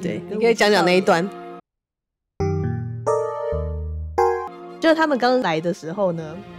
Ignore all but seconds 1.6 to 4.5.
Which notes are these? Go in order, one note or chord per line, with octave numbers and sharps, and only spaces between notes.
F#2 D#3 G4
A#2
A4 A#4 D5 D#5
D#2
F#4 A#4 G5 G#5 C6